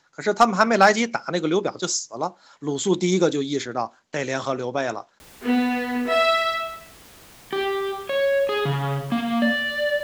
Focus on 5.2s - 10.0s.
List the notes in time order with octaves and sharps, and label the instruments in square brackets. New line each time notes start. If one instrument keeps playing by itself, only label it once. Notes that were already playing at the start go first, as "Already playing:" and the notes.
[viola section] B3
E5
[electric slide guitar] G4
C#5
G#4
C#3
A#3
D5